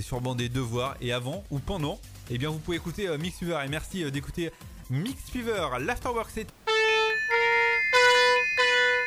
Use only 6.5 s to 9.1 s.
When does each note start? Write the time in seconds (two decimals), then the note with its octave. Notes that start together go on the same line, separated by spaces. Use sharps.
6.68 A4 A6
6.88 D#7
7.10 A6
7.31 A#4 C7
7.52 C7
7.73 C7
7.94 B4 C7
8.15 A6
8.36 D#7
8.58 B4 A6
8.78 A6